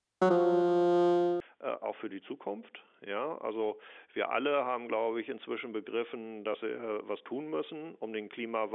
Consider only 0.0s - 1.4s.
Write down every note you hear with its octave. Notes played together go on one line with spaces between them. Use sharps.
F#3
F3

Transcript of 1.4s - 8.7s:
äh, auch für die Zukunft. Ja, also wir alle haben, glaube ich, inzwischen begriffen, dass wir was tun müssen, um den Klima,